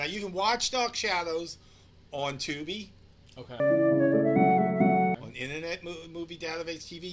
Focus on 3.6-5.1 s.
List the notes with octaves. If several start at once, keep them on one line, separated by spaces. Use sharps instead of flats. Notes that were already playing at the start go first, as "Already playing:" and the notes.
Already playing: C#3 D5
E3
C#3
C#5
A3 D5
E5
F#3 F#5
A3 E5
E5
F#3 F#5